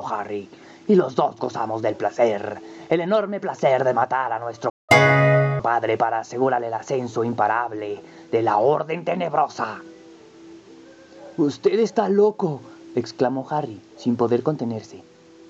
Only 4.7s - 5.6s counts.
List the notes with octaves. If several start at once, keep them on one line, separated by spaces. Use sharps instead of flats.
C#3 F#4 G#4 B4 D#5 F5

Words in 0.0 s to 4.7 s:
Harry. Y los dos gozamos del placer, el enorme placer de matar a nuestro